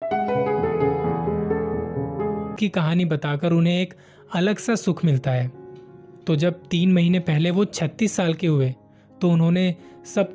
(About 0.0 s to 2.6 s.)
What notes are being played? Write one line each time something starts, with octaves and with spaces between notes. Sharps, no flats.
E5
G#3 F#5
B4
C#3
G#4
E2
A4
C#3 G#4
E2
G#3
C#4 A4
E2
C#3
G#3 G#4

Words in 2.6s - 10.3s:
की कहानी बताकर उन्हें एक अलग सा सुख मिलता है। तो जब तीन महीने पहले वो छत्तीस साल के हुए तो उन्होंने सब